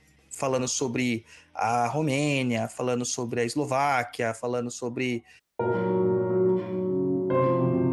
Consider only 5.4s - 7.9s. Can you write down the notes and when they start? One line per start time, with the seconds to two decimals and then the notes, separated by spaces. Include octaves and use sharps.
5.59 A#2 A#4
5.74 F#3
5.89 F#3
6.02 A#2
6.17 F#3
6.30 F#3
6.45 F#3
6.59 F#3
6.73 F#3
6.87 C#3
7.02 C#3
7.16 C#3
7.30 C3 C5
7.45 F3
7.59 C3
7.72 C3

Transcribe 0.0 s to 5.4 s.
falando sobre a Romênia, falando sobre a Eslováquia, falando sobre